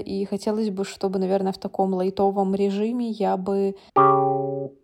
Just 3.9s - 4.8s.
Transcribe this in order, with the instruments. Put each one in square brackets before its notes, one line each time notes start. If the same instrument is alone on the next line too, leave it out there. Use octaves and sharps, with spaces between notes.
[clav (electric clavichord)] C#3 G4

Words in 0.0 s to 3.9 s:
И хотелось бы, чтобы, наверное, в таком лайтовом режиме я бы